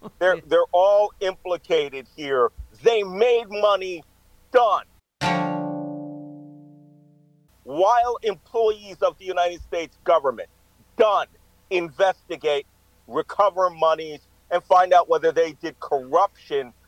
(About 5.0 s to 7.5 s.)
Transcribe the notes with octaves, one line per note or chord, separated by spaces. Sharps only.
D3 F3 G3 C#5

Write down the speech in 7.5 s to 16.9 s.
While employees of the United States government, done. Investigate, recover monies, and find out whether they did corruption